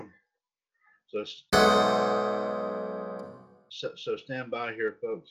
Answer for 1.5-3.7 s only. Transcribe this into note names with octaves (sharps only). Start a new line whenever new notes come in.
B1 G#2 G#3 A4 E5 F#5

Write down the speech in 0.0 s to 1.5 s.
so,